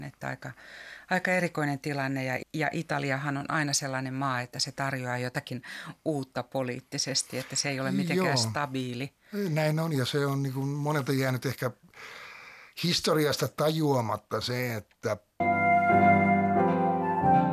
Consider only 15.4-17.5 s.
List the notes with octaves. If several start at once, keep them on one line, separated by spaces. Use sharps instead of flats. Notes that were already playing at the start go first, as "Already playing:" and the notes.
Already playing: G2 E3 B3 F4 F5
G2 E3 G3 B3 F4
F3 C4 G4 B4 G5
G5
A5
A5
F2 D3 G3 C4 G5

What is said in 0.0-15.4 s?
Että aika, aika erikoinen tilanne ja, ja Italiahan on aina sellainen maa, että se tarjoaa jotakin uutta poliittisesti, että se ei ole mitenkään Joo. stabiili. Näin on ja se on niin kuin monelta jäänyt ehkä historiasta tajuamatta se, että,